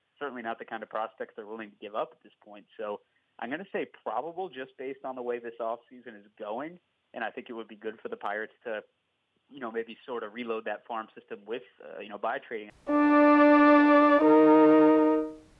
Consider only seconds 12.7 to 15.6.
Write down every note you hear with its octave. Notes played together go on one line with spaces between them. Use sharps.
D4 D5
D#4 A#4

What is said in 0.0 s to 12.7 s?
Certainly not the kind of prospects they're willing to give up at this point. So I'm going to say probable just based on the way this offseason is going. And I think it would be good for the Pirates to, you know, maybe sort of reload that farm system with, uh, you know, by trading